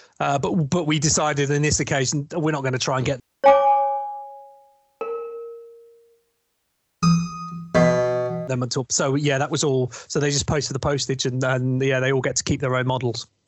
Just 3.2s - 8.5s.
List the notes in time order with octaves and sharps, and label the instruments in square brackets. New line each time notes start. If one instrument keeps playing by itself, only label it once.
[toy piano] C#5 G#5 D6
A#4
[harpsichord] D#6
B2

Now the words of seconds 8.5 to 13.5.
them until. So yeah, that was all. So they just posted the postage, and and yeah, they all get to keep their own models.